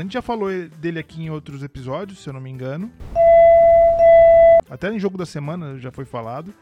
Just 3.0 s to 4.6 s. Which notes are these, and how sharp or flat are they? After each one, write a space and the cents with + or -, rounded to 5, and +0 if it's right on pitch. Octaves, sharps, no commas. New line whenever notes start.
E5 +30
E5 +20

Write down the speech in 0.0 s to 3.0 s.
A gente já falou dele aqui em outros episódios, se eu não me engano.